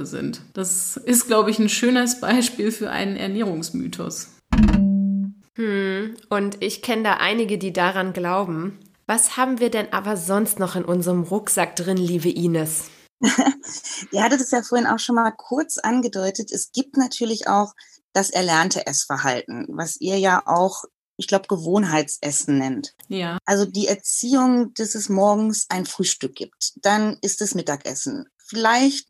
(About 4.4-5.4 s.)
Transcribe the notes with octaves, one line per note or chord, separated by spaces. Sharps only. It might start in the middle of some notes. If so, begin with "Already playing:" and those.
C4
G#3
E4
D#4
G3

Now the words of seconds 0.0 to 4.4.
sind. Das ist, glaube ich, ein schönes Beispiel für einen Ernährungsmythos.